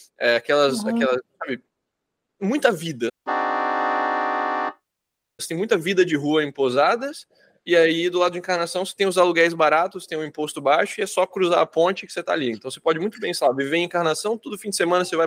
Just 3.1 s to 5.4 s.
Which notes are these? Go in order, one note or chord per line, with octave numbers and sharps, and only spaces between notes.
C4 D4 D#4 F#4 G#4 D5